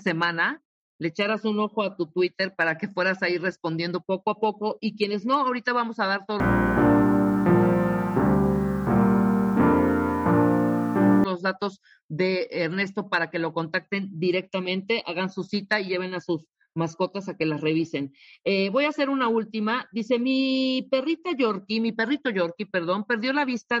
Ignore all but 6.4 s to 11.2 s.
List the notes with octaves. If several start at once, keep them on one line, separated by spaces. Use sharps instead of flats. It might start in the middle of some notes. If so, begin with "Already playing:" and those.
Already playing: A#1 A#2 G3 C4
C2 A#2 G3 D4
C2 A#2 F3
D2 C3 G3
C2 A#2 G3 A#3
F2 C3 A#3 D4
A#2 F3 A#3 D4
A#2 G3 D4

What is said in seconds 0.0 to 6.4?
semana le echaras un ojo a tu Twitter para que fueras ahí respondiendo poco a poco. Y quienes no, ahorita vamos a dar todos